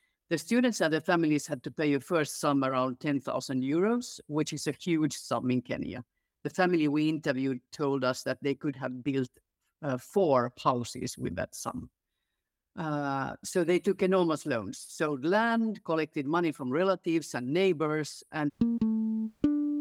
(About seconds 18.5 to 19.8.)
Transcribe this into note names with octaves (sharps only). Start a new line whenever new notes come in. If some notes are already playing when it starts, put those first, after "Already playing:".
A#3
A3
D4